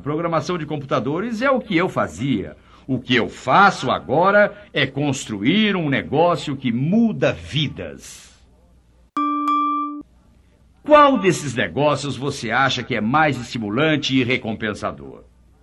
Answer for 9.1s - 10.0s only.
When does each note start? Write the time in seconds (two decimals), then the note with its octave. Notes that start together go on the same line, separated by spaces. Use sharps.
9.17 D4 D6
9.48 D6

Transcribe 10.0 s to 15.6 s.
Qual desses negócios você acha que é mais estimulante e recompensador?